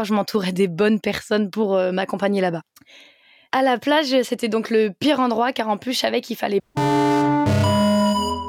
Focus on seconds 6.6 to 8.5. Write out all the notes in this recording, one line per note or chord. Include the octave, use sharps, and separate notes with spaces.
C#3 D4
G2 C3 G#3
G#3 B5
E2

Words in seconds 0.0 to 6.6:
je m'entourais des bonnes personnes pour euh, m'accompagner là-bas. À la plage, c'était donc le pire endroit car en plus je savais qu'il fallait